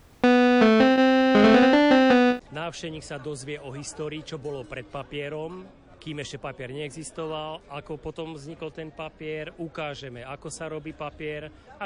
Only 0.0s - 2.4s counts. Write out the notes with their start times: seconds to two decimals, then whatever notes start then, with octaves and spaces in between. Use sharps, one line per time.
0.24 B3
0.61 A3
0.80 C4
0.98 C4
1.35 G#3
1.44 A3
1.54 B3
1.63 C4
1.73 D4
1.91 C4
2.10 B3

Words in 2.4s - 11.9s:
Návštevník sa dozvie o histórii, čo bolo pred papierom, kým ešte papier neexistoval, ako potom vznikol ten papier, ukážeme, ako sa robí papier a